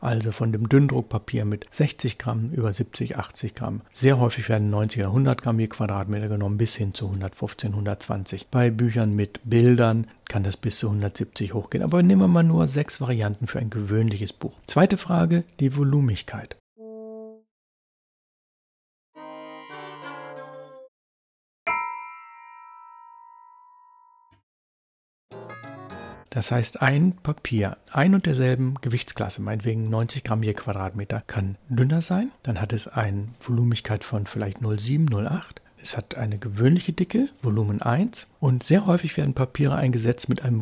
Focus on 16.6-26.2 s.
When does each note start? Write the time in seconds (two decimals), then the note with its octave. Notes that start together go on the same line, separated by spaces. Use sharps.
16.79 A3
19.16 D#3 C4 D#4 A#4 B5 C6
19.70 D3 F#4 G4 A4
20.02 C#4 E4 C5
20.36 C4
21.67 A#5 B5 E6 C7 D7
25.31 D#2 A#2 E3 F3 G#3 G4
25.49 C#5 D#6 G#6 C7
25.63 C#3 E4 E5 G#5
25.76 A2 F#4
25.90 F#1 F2 A#2 G3 E4 G#5 D#6
26.11 B1